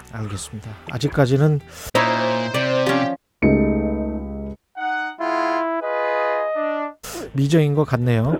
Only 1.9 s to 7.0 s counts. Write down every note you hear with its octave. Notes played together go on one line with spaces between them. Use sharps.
A#2 D#4 E4 C5 C#5
C3 D5
F3 C#4 G4
C#2 A3 D#4 G4 G#4 C#7
D#4 F#5
G#3 E4 F4 F#5
F4 G#4 B4 D#5
D4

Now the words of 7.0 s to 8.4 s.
미정인 것 같네요.